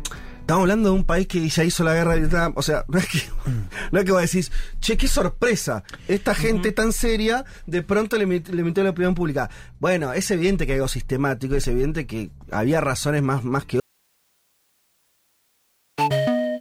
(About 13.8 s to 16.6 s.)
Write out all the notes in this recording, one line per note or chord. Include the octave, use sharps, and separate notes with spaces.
D3 A5
C#3 D#5
B3